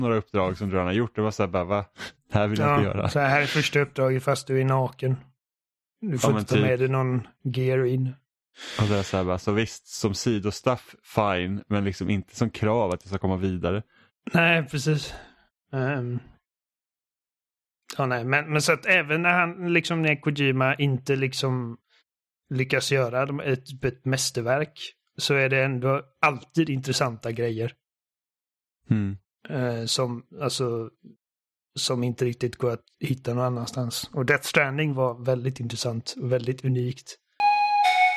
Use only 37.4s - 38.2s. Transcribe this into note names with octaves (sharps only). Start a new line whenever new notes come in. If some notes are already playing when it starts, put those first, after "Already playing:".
Already playing: G#5
F#5